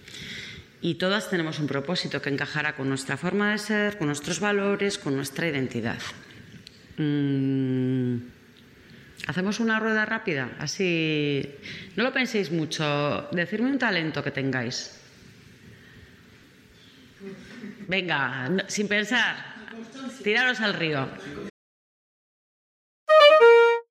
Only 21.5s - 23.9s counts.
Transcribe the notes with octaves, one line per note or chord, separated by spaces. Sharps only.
D#5
D5
D#5
A#4